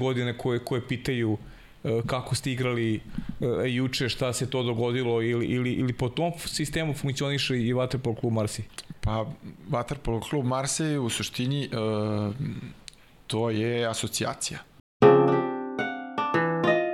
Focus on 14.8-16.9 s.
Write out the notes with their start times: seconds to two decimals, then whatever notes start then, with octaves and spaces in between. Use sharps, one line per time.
15.02 C#3 F3 C4 D4
15.28 D4 G4
15.79 F5 F#5
16.18 D4
16.34 E3
16.64 F4 D#5